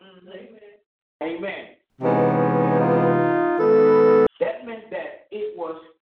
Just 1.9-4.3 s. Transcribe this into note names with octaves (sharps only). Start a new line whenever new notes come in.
C3 E3 G#3 B3 C#4 D#4
D#4 F4
D#3 G#3 B3 A4 B4